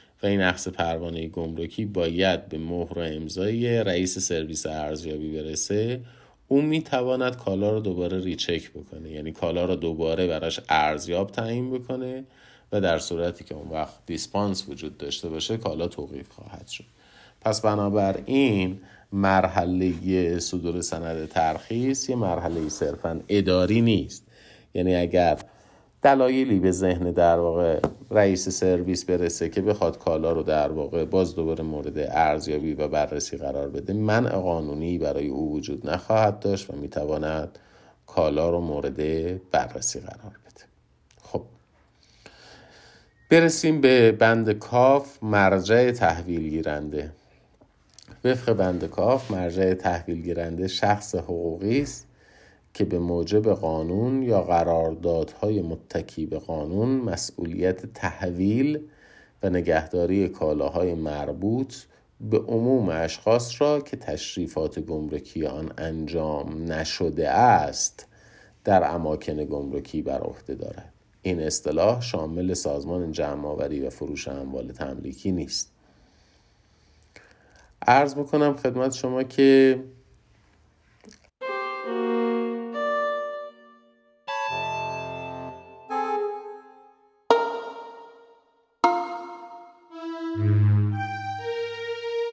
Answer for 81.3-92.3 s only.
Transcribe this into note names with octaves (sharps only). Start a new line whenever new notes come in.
G4 C5
A#3 F#4
D5
C#5 A5 B5
F2 C3
C4 G#4 A4 G#5
A#4
F4 A#5
E4
G#2
G5
A#4